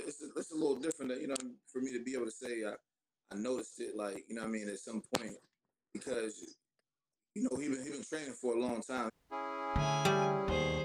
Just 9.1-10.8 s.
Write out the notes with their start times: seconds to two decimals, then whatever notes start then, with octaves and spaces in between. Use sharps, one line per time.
9.31 C#4 E4 G#4
9.76 D3 A3 G#5
10.05 G3
10.48 D#2 B2 D#3 G#4 C5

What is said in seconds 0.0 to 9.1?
It's a, it's a little different, that, you know, for me to be able to say I, I noticed it, like you know, I mean, at some point, because you know he been he been training for a long time.